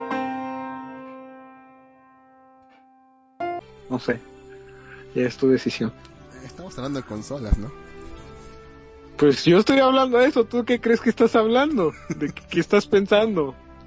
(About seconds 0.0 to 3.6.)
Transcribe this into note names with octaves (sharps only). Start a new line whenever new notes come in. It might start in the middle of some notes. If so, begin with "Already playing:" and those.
Already playing: C4 A#4 C5 A#5
C4 C5
F4 F5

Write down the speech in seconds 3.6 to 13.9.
No sé. Ya es tu decisión. Estamos hablando de consolas, ¿no? Pues yo estoy hablando de eso. ¿Tú qué crees que estás hablando? ¿De qué, qué estás pensando?